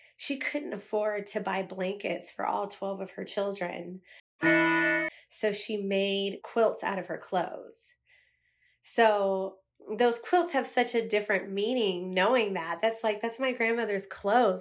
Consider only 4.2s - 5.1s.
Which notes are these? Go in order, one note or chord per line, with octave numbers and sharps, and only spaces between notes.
E3 D4 E4 D#5 A6 A#6 C#7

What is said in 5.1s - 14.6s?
So she made quilts out of her clothes. So those quilts have such a different meaning knowing that that's like that's my grandmother's clothes